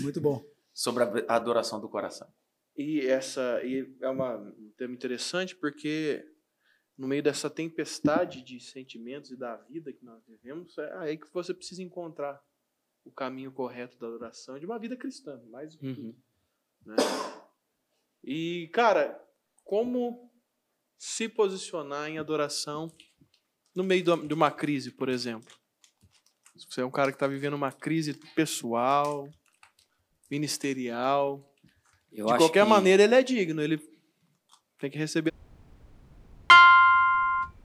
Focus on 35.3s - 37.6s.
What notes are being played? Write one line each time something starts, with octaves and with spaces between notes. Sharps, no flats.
C6 F6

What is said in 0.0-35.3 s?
muito bom. Sobre a adoração do coração. E essa e é uma, um tema interessante porque no meio dessa tempestade de sentimentos e da vida que nós vivemos, é aí que você precisa encontrar o caminho correto da adoração e de uma vida cristã, mais do que tudo, Uhum. né? E, cara, como se posicionar em adoração no meio de uma crise, por exemplo? Se você é um cara que está vivendo uma crise pessoal, ministerial, Eu de qualquer que- maneira, ele é digno, ele tem que receber